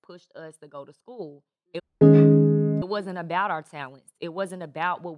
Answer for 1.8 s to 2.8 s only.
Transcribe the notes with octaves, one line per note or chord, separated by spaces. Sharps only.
D#3 G#3 C#4 G#4 D#5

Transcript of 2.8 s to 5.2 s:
Mm-hmm. wasn't about our talents. It wasn't about what